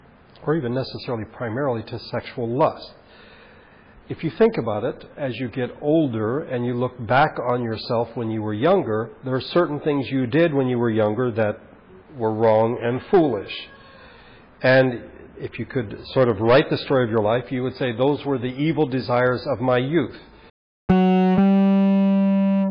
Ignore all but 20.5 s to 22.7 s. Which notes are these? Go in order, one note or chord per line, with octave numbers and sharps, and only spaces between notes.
F#3
G3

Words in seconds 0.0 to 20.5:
or even necessarily primarily to sexual lust. If you think about it, as you get older and you look back on yourself when you were younger, there are certain things you did when you were younger that were wrong and foolish. And if you could sort of write the story of your life, you would say those were the evil desires of my youth.